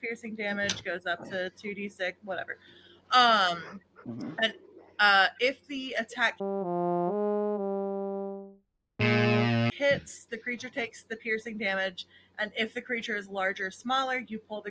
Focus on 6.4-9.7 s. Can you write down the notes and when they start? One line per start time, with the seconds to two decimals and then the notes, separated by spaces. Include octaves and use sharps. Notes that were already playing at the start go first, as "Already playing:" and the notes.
Already playing: G3
6.64 F3
7.11 G#3
7.58 G3
9.00 A#2 G#3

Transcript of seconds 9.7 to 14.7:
hits, the creature takes the piercing damage, and if the creature is larger or smaller, you pull the